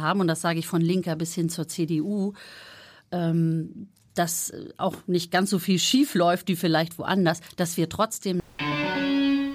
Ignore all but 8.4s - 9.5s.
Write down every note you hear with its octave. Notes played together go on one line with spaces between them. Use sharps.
D3
D4
F#3
C#4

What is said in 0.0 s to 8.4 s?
haben. Und das sage ich von Linker bis hin zur CDU. Ähm, dass auch nicht ganz so viel schief läuft wie vielleicht woanders, dass wir trotzdem